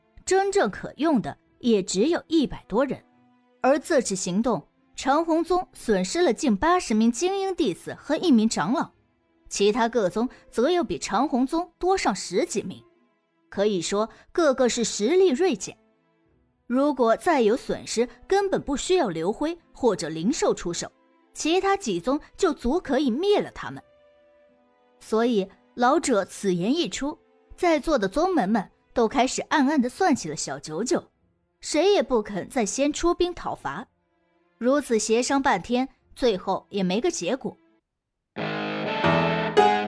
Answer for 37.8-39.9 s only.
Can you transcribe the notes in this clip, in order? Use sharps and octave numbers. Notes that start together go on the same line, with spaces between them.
G#2 D#3 G#3
G#3 D4 A4
E2
G#2 G#3 G#4 F#5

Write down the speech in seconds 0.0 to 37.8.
真正可用的也只有一百多人。而这次行动，长虹宗损失了近八十名精英弟子和一名长老，其他各宗则又比长虹宗多上十几名，可以说个个是实力锐减。如果再有损失，根本不需要刘辉或者灵兽出手，其他几宗就足可以灭了他们。所以。老者此言一出，在座的宗门们都开始暗暗的算起了小九九，谁也不肯再先出兵讨伐。如此协商半天，最后也没个结果，